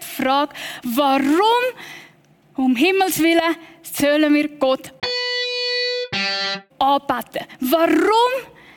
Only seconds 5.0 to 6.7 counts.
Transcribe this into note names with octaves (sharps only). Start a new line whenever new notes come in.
B4
G3